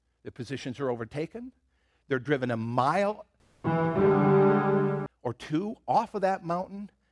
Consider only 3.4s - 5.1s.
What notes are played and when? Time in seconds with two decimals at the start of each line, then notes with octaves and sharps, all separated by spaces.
3.63 E3
3.96 D3 G3 G#3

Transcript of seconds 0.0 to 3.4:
the positions are overtaken. They're driven a mile